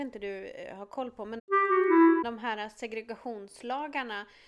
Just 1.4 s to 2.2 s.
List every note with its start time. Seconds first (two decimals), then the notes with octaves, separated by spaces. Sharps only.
1.51 G4
1.69 F#4
1.88 E4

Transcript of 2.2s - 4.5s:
de här segregationslagarna,